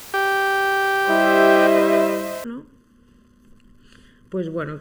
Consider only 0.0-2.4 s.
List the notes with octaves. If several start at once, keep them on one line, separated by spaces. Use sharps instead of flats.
G4
G3 E4 C5 D#5 E5